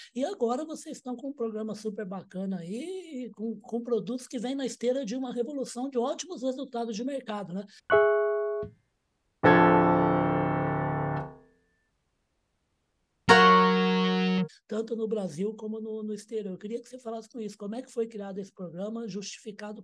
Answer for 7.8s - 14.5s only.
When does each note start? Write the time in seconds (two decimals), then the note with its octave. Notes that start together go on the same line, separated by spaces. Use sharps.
7.90 G#4 E5 C#6 F#6
9.43 D1 D3 F3 A4 G#6
13.29 F#3 A#4 C#5 F#5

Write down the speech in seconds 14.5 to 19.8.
tanto no Brasil como no, no exterior. Eu queria que você falasse com isso, como é que foi criado esse programa, justificado